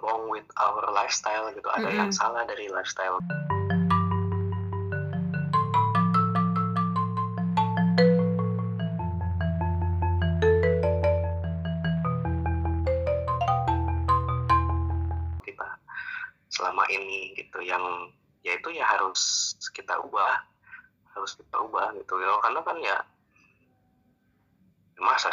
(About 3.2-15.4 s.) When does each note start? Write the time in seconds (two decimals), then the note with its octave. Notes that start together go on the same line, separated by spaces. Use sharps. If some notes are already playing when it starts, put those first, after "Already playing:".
Already playing: F3
3.30 D3
3.50 G2
3.71 F3
3.90 G2 D6
4.11 G2
4.32 G2
4.53 G2
4.72 G2
4.92 D3
5.13 F3
5.34 D3
5.53 A2 C6
5.74 A2 B5
5.95 F3 D6
6.14 A2 E6
6.35 F3 D6
6.56 A2 E6
6.76 F3 D6
6.96 A2 C6
7.17 A2 C6
7.37 F3
7.57 A2 A5
7.77 F3
7.98 F3 B4
8.19 A2
8.39 A2
8.59 A2
8.80 E3
8.99 F2
9.21 F2
9.40 E3
9.61 F2
9.82 F2
10.02 F2
10.22 E3
10.42 F2 A4
10.63 E3 B4
10.83 F2 D5
11.03 F2 D5
11.24 F2
11.44 E3
11.65 E3
11.84 E3
12.05 B2
12.25 E2
12.46 E2
12.66 E2
12.86 E2 C5
13.06 B2 D5
13.27 B2 C6
13.41 F5
13.48 B2 G5
13.68 E2 A5
13.88 E2
14.08 B2 C6
14.29 B2
14.50 E2 C6
14.69 E2
14.90 E2
15.10 E2